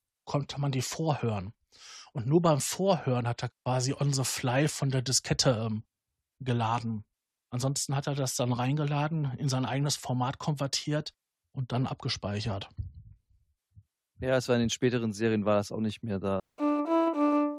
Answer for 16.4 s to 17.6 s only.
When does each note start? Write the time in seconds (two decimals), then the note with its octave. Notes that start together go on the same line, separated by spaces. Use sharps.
16.59 D4
16.88 E4
17.16 D4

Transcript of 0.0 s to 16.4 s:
konnte man die vorhören. Und nur beim Vorhören hat er quasi on the fly von der Diskette ähm, geladen. Ansonsten hat er das dann reingeladen, in sein eigenes Format konvertiert und dann abgespeichert. Ja, es war in den späteren Serien war das auch nicht mehr da.